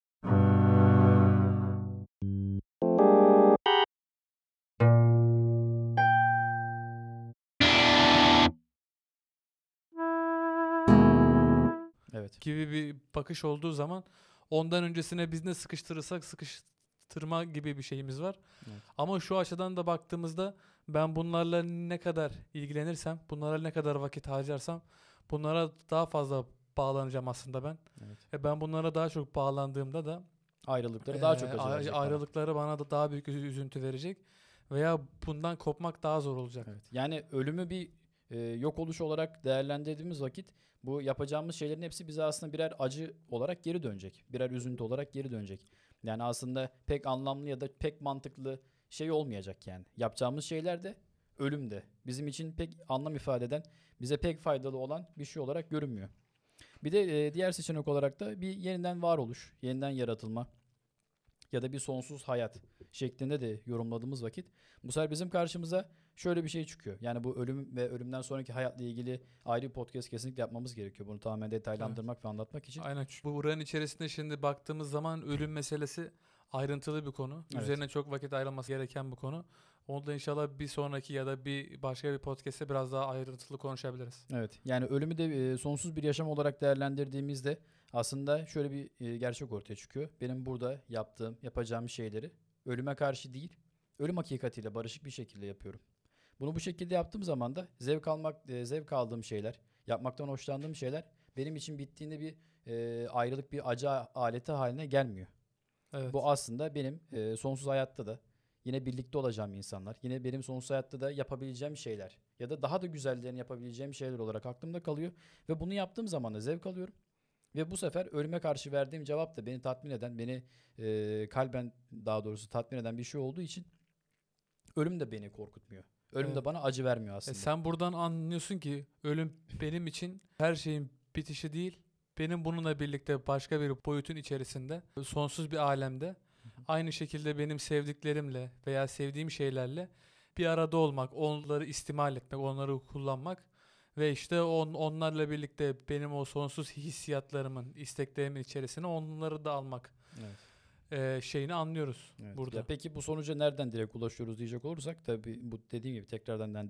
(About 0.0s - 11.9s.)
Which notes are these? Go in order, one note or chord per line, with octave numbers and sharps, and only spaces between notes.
G2 B2
G2
F3 A3 C4
G3 G#3 A#3 D4 G4 G#4
G4 G#4 F#5 A#5 B5 G6
A#2
G5
E2 D4
E4
D#2 B2 G#3 A#3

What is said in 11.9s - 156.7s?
evet. gibi bir bakış olduğu zaman ondan öncesine biz ne sıkıştırırsak sıkıştırma gibi bir şeyimiz var. Evet. Ama şu açıdan da baktığımızda ben bunlarla ne kadar ilgilenirsem, bunlara ne kadar vakit harcarsam bunlara daha fazla bağlanacağım aslında ben. Evet. E ben bunlara daha çok bağlandığımda da Ayrılıkları daha çok e, acı ay- verecek bana. ayrılıkları bana da daha büyük üzü- üzüntü verecek veya bundan kopmak daha zor olacak. Evet. Yani ölümü bir e, yok oluş olarak değerlendirdiğimiz vakit bu yapacağımız şeylerin hepsi bize aslında birer acı olarak geri dönecek. Birer üzüntü olarak geri dönecek. Yani aslında pek anlamlı ya da pek mantıklı şey olmayacak yani. Yapacağımız şeyler de ölüm de bizim için pek anlam ifade eden, bize pek faydalı olan bir şey olarak görünmüyor. Bir de e, diğer seçenek olarak da bir yeniden varoluş, yeniden yaratılma ya da bir sonsuz hayat şeklinde de yorumladığımız vakit bu sefer bizim karşımıza şöyle bir şey çıkıyor. Yani bu ölüm ve ölümden sonraki hayatla ilgili ayrı bir podcast kesinlikle yapmamız gerekiyor. Bunu tamamen detaylandırmak ve anlatmak için. Aynen. Bu buranın içerisinde şimdi baktığımız zaman ölüm meselesi ayrıntılı bir konu. Evet. Üzerine çok vakit ayrılması gereken bir konu. Onu da inşallah bir sonraki ya da bir başka bir podcast'te biraz daha ayrıntılı konuşabiliriz. Evet. Yani ölümü de e, sonsuz bir yaşam olarak değerlendirdiğimizde aslında şöyle bir e, gerçek ortaya çıkıyor. Benim burada yaptığım, yapacağım şeyleri ölüme karşı değil, ölüm hakikatiyle barışık bir şekilde yapıyorum. Bunu bu şekilde yaptığım zaman da zevk almak, e, zevk aldığım şeyler, yapmaktan hoşlandığım şeyler benim için bittiğinde bir ayrılık, bir acı aleti haline gelmiyor. Evet. Bu aslında benim e, sonsuz hayatta da yine birlikte olacağım insanlar. Yine benim sonsuz hayatta da yapabileceğim şeyler ya da daha da güzellerini yapabileceğim şeyler olarak aklımda kalıyor ve bunu yaptığım zaman da zevk alıyorum. Ve bu sefer ölüme karşı verdiğim cevap da beni tatmin eden, beni e, kalben daha doğrusu tatmin eden bir şey olduğu için ölüm de beni korkutmuyor. Ölüm de Evet. bana acı vermiyor E aslında. sen buradan anlıyorsun ki ölüm benim için her şeyin bitişi değil. Benim bununla birlikte başka bir boyutun içerisinde, sonsuz bir alemde aynı şekilde benim sevdiklerimle veya sevdiğim şeylerle bir arada olmak, onları istimal etmek, onları kullanmak ve işte on, onlarla birlikte benim o sonsuz hissiyatlarımın, isteklerimin içerisine onları da almak Evet. E, şeyini anlıyoruz Evet. burada. Ya peki bu sonuca nereden direkt ulaşıyoruz diyecek olursak tabii bu dediğim gibi tekrardan yani